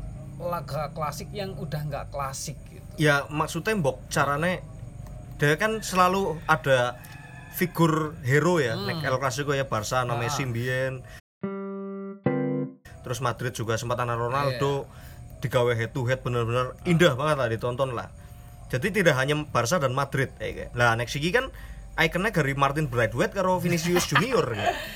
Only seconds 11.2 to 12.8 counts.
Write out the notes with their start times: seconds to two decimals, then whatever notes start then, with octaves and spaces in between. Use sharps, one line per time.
11.43 G3
12.26 D3 G3 C4 F4 A#4 B4